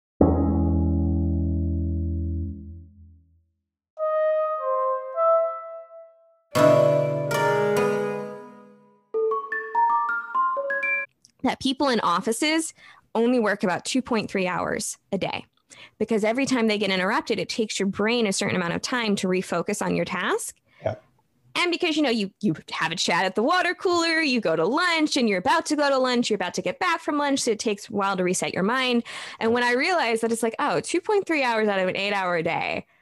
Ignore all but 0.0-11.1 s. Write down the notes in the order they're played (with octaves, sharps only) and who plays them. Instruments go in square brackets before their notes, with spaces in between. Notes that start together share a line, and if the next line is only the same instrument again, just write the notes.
[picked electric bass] E2 E3 G#3 C#4
[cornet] D#5
C5
E5
[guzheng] B2 D3 E4 [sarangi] D5
[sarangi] G#3 [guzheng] A#4 D5
[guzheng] B3
[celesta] A4
C#6
A6
A#5
D6
F6
C6
C#5
G#6
D7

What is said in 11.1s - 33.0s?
that people in offices only work about 2.3 hours a day because every time they get interrupted, it takes your brain a certain amount of time to refocus on your task. And because you know you you have a chat at the water cooler, you go to lunch, and you're about to go to lunch, you're about to get back from lunch, so it takes a while to reset your mind. And when I realized that it's like, oh, 2.3 hours out of an eight hour day.